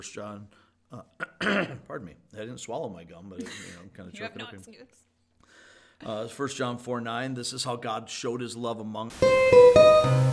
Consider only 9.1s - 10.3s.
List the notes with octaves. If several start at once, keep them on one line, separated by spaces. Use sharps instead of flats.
C5
B4
D#5
C3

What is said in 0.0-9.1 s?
John, uh, pardon me, I didn't swallow my gum, but it, you know, I'm kind of You have choking no excuse. Uh, 1 John 4 9, this is how God showed his love among